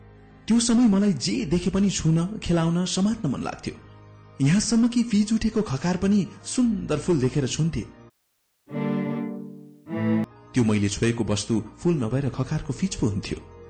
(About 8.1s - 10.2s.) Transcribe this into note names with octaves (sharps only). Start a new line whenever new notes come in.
D3 G3 A#3 D4
A2 E3 A3